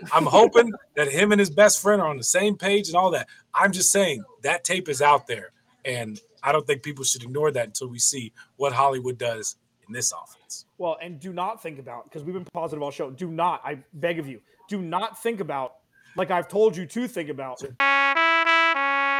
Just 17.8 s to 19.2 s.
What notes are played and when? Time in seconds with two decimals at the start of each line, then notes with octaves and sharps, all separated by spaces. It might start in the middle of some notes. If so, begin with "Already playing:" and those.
Already playing: C#4
18.16 E4
18.45 E4
18.75 C#4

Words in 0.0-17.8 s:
I'm hoping that him and his best friend are on the same page and all that. I'm just saying that tape is out there, and I don't think people should ignore that until we see what Hollywood does in this offense. Well, and do not think about because we've been positive all show. Do not, I beg of you, do not think about like I've told you to think about